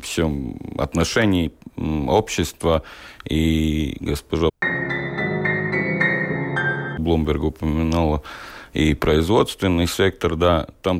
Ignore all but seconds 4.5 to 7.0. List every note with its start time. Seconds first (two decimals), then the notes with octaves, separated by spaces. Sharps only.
4.62 C#2 C3 F3 A#6 C7
4.90 A6 B6
5.17 G#2 D#3 F#3 A6 B6
5.45 A#6 C7
5.72 C#3 E3 G3 C4 F4 B6 C#7
6.00 A#6 C7
6.28 D2 C#3 F3 A3
6.56 G6 A6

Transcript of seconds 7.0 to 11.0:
Блумберг упоминала, и производственный сектор, да, там